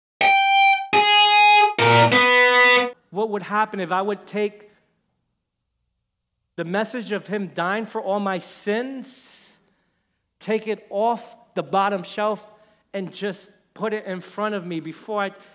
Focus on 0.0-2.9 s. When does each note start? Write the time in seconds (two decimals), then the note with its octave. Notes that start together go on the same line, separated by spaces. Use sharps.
0.21 G5
0.94 G#4
1.79 A#2 A#4
2.12 B3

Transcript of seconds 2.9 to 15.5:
what would happen if I would take the message of him dying for all my sins, take it off the bottom shelf and just put it in front of me before I.